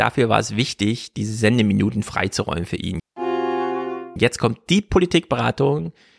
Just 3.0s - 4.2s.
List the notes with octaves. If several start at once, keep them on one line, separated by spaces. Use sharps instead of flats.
C3 F4 F#4 G#5